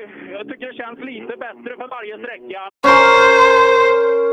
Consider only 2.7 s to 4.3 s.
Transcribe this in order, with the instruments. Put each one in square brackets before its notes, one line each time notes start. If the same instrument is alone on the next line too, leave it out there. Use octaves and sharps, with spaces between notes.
[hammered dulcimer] C#4 A#4 [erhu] C5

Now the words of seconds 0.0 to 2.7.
jag tycker det känns lite bättre för varje sträcka,